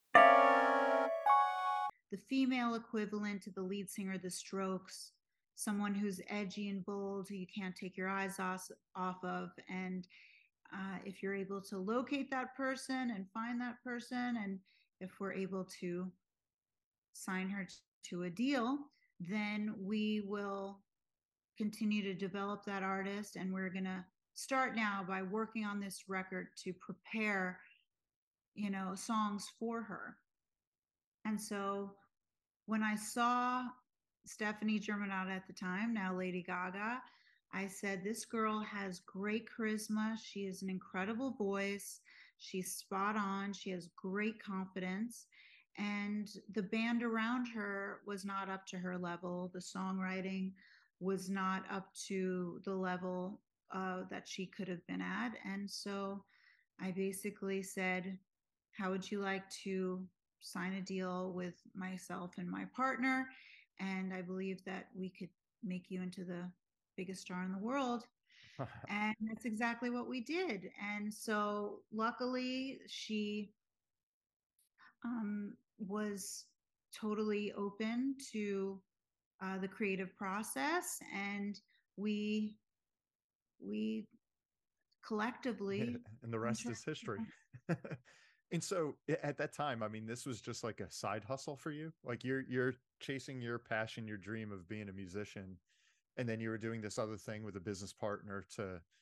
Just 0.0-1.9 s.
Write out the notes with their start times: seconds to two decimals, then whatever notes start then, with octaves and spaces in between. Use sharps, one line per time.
0.15 C4 C#4 A#4 C#5 D5 E5 F5
1.26 F#5 G#5 C#6